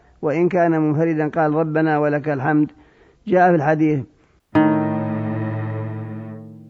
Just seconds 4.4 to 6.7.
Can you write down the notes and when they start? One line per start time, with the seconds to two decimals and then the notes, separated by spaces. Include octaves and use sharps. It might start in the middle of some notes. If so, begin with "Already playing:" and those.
4.55 A2 D#3